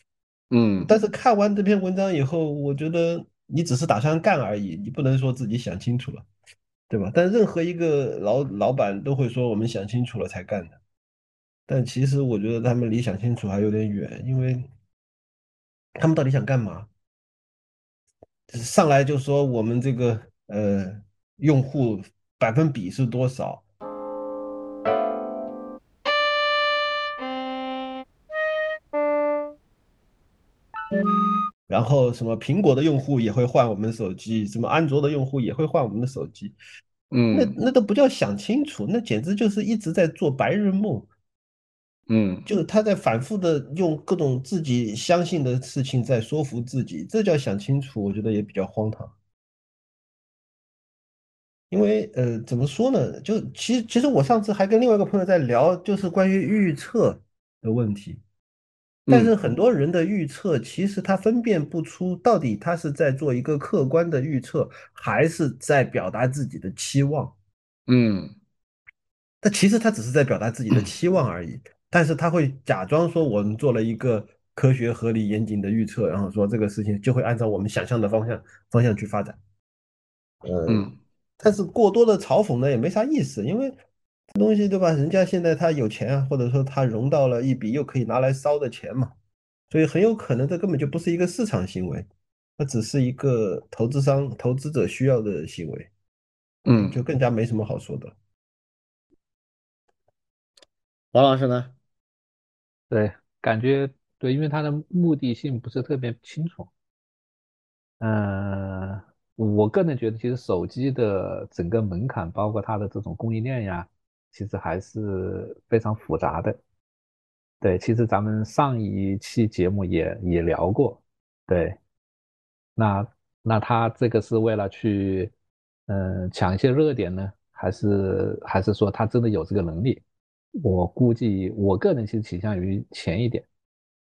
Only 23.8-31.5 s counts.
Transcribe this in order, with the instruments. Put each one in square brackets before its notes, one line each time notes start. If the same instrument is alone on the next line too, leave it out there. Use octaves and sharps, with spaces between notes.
[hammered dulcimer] G#3 C4 D4
[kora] A3 B3 F4 [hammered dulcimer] G4 [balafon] A4 C#5 F5 [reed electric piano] E5
[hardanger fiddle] D5
C4
[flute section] D#5
[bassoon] D4
[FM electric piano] A5 E6 F#6
[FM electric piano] F#3 G#3 [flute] D5
[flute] D#6